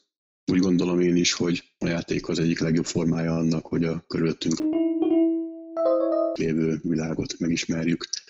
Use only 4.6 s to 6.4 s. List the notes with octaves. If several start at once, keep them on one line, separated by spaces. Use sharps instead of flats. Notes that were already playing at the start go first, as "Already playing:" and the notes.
Already playing: D#4
E4
F#4
E4
E5
C5 D#5
C#5
D#5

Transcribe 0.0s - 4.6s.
úgy gondolom én is, hogy a játék az egyik legjobb formája annak, hogy a körülöttünk